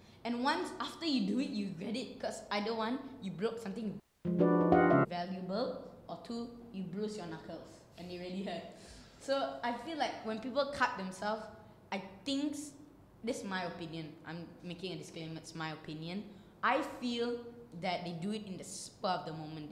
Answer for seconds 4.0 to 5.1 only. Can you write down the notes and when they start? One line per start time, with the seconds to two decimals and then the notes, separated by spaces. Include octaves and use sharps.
4.25 F3 G#3
4.39 F3 D4 F#4 B4 D5
4.61 D#4
4.72 D4 F4 G4 D#5 F5 F#5
4.90 C#3 G#3 C#4 E5 F5